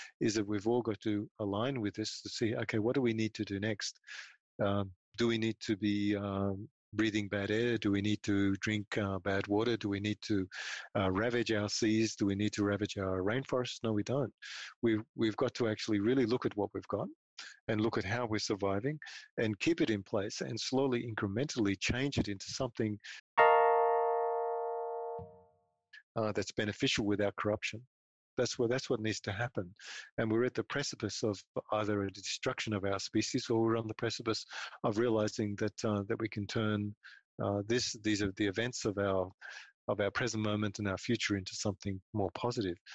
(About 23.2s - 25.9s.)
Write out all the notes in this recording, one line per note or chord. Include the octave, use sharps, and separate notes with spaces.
A#4 D#5 F5 A5 A#5 C#6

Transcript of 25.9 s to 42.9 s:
uh, that's beneficial without corruption that's what that's what needs to happen, and we're at the precipice of either a destruction of our species, or we're on the precipice of realizing that uh, that we can turn uh, this these are the events of our of our present moment and our future into something more positive.